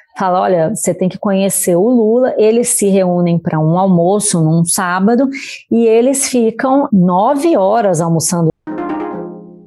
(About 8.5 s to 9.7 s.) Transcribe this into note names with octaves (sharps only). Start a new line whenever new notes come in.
F3 G#3 C4 D#4
D4 F4
D#4 G4
F4 G#4
F3 G#3 C4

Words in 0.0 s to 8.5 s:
fala: olha, você tem que conhecer o Lula. Eles se reúnem para um almoço num sábado e eles ficam nove horas almoçando.